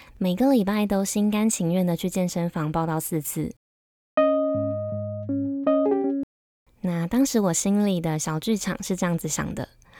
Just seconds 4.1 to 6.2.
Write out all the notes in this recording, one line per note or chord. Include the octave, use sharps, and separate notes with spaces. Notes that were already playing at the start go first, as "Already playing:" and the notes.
C#4 D#5
G#2
G#2
C#4
C#4 D#5
G#4
G4
C#4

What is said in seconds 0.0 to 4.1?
每个礼拜都心甘情愿的去健身房报到四次。